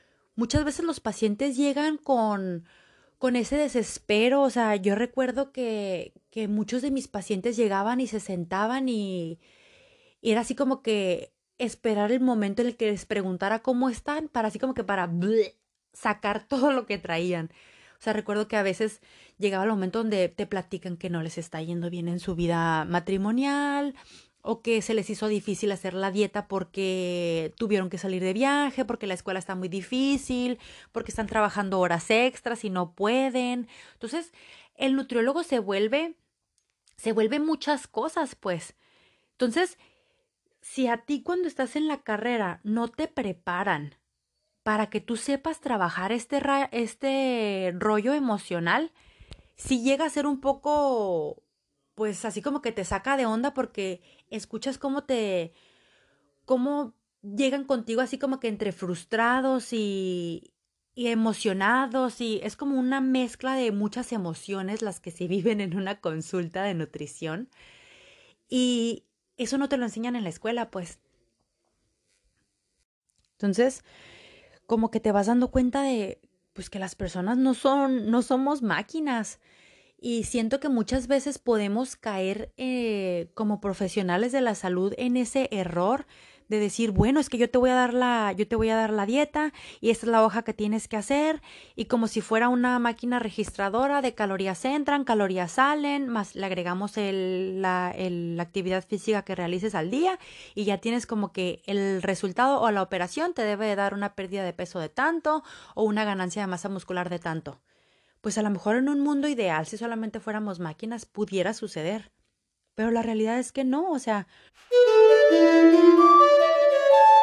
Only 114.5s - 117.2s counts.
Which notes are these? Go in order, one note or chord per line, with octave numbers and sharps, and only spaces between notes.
B4
A4
D5
E4
F4
D6
D5
E5
D5
C#5
A5